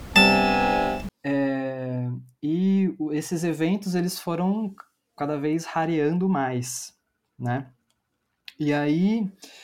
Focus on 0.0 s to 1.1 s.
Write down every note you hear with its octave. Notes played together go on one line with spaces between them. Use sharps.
C3 G3 B3 D4 G#5 A5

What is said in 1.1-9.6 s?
É, e esses eventos eles foram cada vez rareando mais, né? E aí,